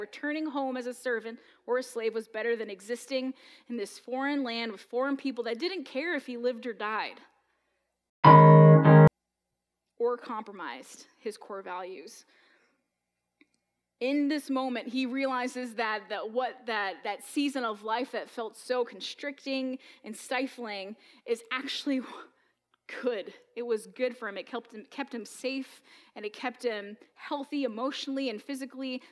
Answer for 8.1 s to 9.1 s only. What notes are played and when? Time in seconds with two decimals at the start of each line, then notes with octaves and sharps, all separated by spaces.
8.25 D#3 G#3 C#4 B5
8.85 D#3 G#3 C#4